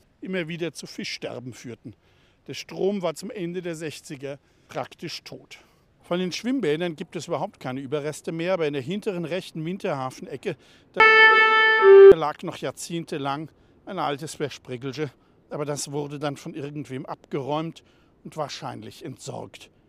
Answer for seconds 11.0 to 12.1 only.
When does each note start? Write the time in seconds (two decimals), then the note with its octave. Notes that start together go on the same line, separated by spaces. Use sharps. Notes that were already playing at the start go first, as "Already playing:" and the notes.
Already playing: A4
11.32 A4
11.81 G4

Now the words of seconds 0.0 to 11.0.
immer wieder zu Fischsterben führten. Der Strom war zum Ende der 60er praktisch tot. Von den Schwimmbädern gibt es überhaupt keine Überreste mehr, aber in der hinteren rechten Winterhafenecke, da